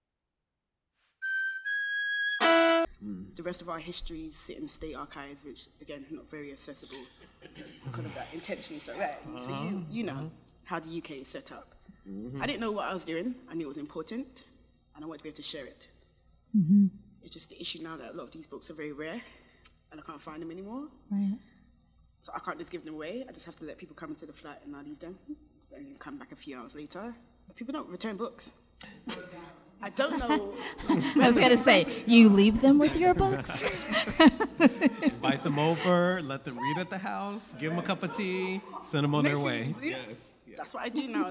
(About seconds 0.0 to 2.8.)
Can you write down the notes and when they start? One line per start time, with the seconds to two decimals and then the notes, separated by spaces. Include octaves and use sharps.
1.22 G6
1.65 G#6
2.41 E4 F#5